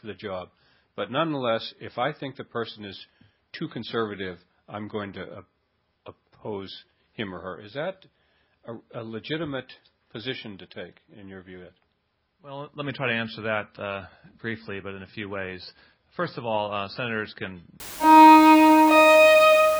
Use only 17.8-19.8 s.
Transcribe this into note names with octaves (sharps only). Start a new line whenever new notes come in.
D#4
D#5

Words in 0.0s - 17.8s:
for the job. But nonetheless, if I think the person is too conservative, I'm going to oppose him or her. Is that a, a legitimate position to take, in your view, Ed? Well, let me try to answer that uh, briefly, but in a few ways. First of all, uh, senators can